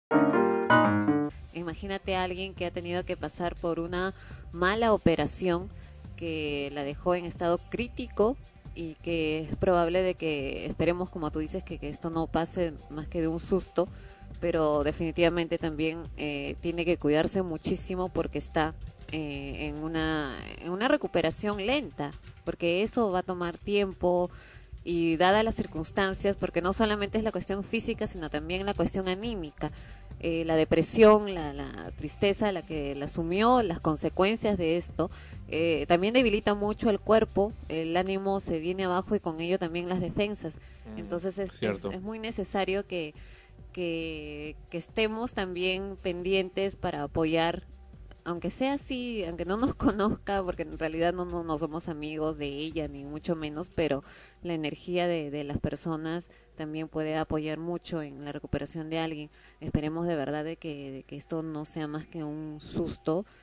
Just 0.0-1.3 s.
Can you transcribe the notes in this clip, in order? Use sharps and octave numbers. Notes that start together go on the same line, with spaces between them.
D3 A3 C#4 D#4 A#4
G3 A#3 F4
A#2 D#4 B5 C6 F#6
G#2
D3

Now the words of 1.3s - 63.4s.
Imagínate a alguien que ha tenido que pasar por una mala operación que la dejó en estado crítico y que es probable de que esperemos, como tú dices, que, que esto no pase más que de un susto pero definitivamente también eh, tiene que cuidarse muchísimo porque está eh, en, una, en una recuperación lenta, porque eso va a tomar tiempo y dadas las circunstancias, porque no solamente es la cuestión física, sino también la cuestión anímica. Eh, la depresión, la, la, tristeza, la que la asumió, las consecuencias de esto, también debilita mucho el cuerpo, el ánimo se viene abajo y con ello también las defensas. Entonces es, es, muy necesario que que, estemos también pendientes para apoyar aunque sea así, aunque no nos conozca, porque en realidad no, no, somos amigos de ella, ni mucho menos, pero la energía de, de, las personas también puede apoyar mucho en la recuperación de alguien. Esperemos de verdad de que, de que esto no sea más que un susto